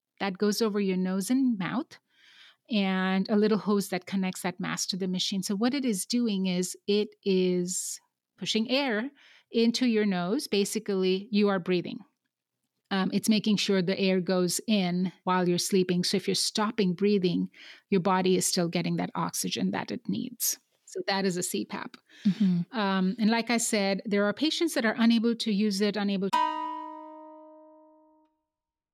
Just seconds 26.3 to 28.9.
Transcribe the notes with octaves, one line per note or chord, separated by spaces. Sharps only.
D#4 B5 D#6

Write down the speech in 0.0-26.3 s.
that goes over your nose and mouth and a little hose that connects that mask to the machine. So, what it is doing is it is pushing air into your nose. Basically, you are breathing. Um, it's making sure the air goes in while you're sleeping. So, if you're stopping breathing, your body is still getting that oxygen that it needs. So, that is a CPAP. Mm-hmm. Um, and like I said, there are patients that are unable to use it, unable